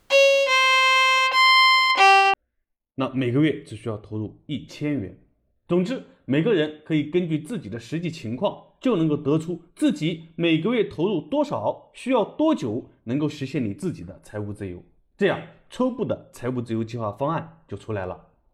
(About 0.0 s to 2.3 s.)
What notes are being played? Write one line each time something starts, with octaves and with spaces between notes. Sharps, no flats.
C#5
C5
C6
G4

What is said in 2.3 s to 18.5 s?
那每个月只需要投入一千元。总之，每个人可以根据自己的实际情况，就能够得出自己每个月投入多少，需要多久能够实现你自己的财务自由。这样，初步的财务自由计划方案就出来了。